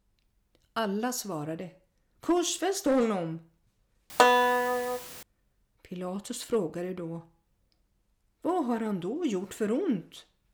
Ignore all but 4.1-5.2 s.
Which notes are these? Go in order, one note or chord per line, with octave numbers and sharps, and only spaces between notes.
B3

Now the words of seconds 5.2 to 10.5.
Pilatus frågade då Vad har han då gjort för ont?